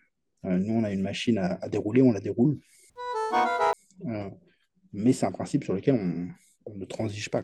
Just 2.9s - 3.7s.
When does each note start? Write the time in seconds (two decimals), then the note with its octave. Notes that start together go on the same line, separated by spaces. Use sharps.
2.97 B4
3.14 A4
3.32 A#3 B3 D#4 F4 F#5 C#6
3.44 B4 F5
3.59 G#4 A#4 B4 E5